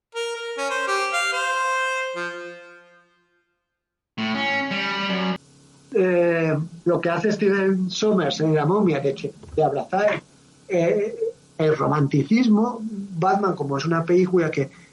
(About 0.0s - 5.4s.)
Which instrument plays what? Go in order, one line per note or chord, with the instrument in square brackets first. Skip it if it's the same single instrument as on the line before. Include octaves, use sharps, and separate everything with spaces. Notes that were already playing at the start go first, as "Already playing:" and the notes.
[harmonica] A#4
A#4
C#4
C5
G4
F5
C5
F3
[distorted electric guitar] A2
C#4
G3
F#2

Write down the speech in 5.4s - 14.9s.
eh, lo que hace Steven Sommers en La momia, de, de abrazar eh, el romanticismo, Batman, como es una película que,